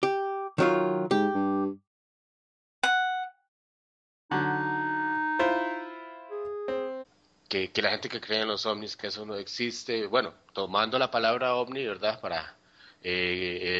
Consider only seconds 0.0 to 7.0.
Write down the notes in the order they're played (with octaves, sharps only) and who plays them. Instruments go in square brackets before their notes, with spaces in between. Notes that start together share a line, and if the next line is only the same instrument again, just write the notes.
[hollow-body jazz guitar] G4
D#3 F#3 F4
[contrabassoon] G#2 [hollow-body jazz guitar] G4
[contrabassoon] G2
[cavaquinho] F#5
[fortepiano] D3 F#3 [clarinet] D#4
[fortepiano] E4 F4 C5
[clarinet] G#4
[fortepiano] C4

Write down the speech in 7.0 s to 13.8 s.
que, que la gente que cree en los ovnis, que eso no existe, bueno, tomando la palabra ovni, ¿verdad? Para, eh,